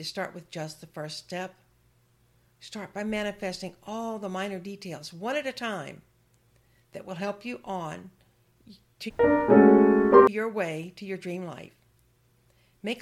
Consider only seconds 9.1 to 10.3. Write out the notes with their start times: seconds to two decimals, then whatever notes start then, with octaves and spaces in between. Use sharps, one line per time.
9.19 D4 A#4
9.48 G#3 A3 C#4 F#4 A4
10.12 C4 G4 A#4 C6